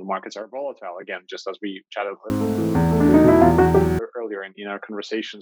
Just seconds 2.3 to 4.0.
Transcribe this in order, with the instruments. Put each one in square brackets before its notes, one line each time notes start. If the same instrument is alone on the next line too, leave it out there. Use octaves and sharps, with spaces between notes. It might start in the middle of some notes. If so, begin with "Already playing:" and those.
Already playing: [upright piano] G#2 C4
A3
E3
E2
A3
[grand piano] D4
[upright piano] F#3
[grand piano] D#4
[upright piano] B2 [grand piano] E4
[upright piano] E2 [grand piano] F4
[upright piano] E2 [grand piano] F#4
[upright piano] F#3 [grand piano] G4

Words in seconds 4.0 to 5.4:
earlier in, in our conversation.